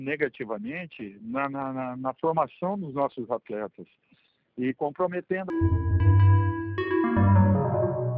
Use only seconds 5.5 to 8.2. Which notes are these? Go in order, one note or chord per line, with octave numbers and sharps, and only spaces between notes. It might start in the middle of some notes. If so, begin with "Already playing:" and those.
Already playing: E4
F#2
F#2
F#2
G2 E4
E4
F#4
E4
A#3
G2 G3
F#3
C#3
B2
A#2
B2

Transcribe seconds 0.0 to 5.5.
negativamente na, na, na, formação dos nossos atletas e comprometendo